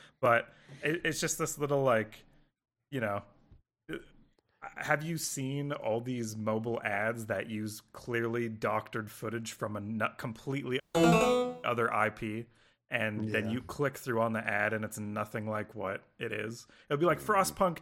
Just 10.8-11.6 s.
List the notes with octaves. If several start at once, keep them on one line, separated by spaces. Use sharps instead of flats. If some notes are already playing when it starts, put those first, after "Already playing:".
E3
A#3
A3
B3